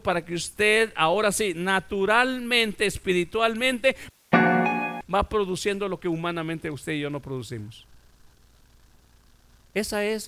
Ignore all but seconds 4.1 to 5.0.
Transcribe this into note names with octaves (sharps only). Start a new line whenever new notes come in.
F3 A#3 D4 F#4 G#4
G#5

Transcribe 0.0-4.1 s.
para que usted ahora sí, naturalmente, espiritualmente,